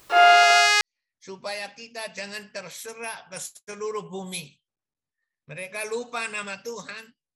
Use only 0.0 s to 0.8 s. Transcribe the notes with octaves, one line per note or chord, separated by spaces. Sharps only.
G#4 F5